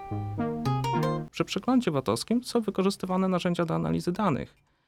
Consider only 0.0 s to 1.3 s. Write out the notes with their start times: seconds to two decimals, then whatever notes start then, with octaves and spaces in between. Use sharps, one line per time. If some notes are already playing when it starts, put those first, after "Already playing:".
Already playing: G4
0.11 G#2
0.38 D#3 A#3
0.65 C3 G#4
0.84 A#4
0.93 D#3 A#3 F4
1.03 C5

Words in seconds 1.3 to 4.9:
Przy przeglądzie VAT-owskim są wykorzystywane narzędzia do analizy danych.